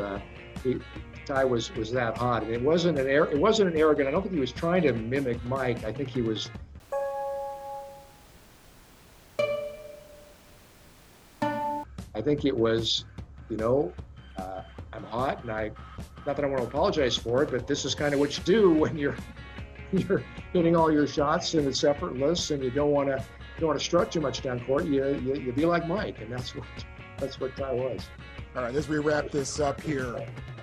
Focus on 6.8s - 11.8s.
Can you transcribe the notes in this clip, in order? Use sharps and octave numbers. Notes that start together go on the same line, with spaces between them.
C#5 G#5
D5
D4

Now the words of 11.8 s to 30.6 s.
I think it was, you know, uh, I'm hot, and I, not that I want to apologize for it, but this is kind of what you do when you're you're hitting all your shots and it's effortless, and you don't want to don't want to strut too much down court. You, you you be like Mike, and that's what that's what Ty was. All right, as we wrap this up here,